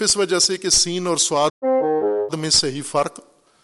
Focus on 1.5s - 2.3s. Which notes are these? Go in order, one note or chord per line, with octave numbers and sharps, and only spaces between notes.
C4
D#3
G#2